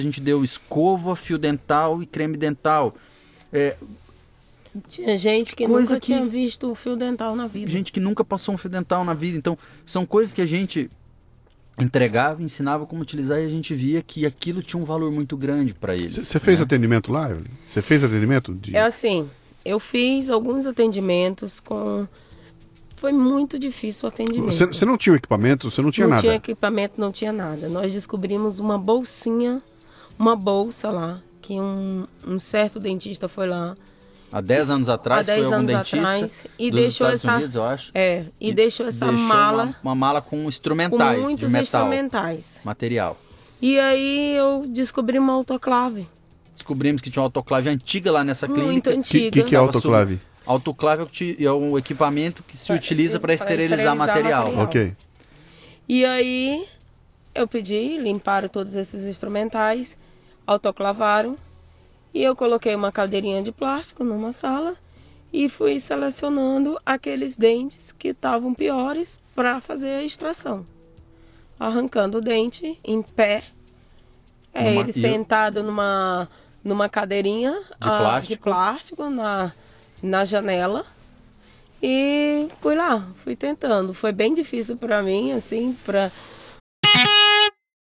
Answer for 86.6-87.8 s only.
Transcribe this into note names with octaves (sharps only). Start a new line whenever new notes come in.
G#4
B3
G#4